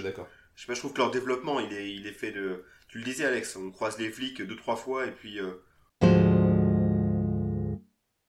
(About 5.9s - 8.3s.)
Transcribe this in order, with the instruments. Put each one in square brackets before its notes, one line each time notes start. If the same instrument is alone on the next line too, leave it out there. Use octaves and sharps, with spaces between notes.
[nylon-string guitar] D2 G#2 F3 G#3 F#4 C5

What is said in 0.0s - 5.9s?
D'accord. Je sais pas, je trouve que leur développement, il est, il est fait de. Tu le disais, Alex, on croise les flics deux trois fois et puis, euh,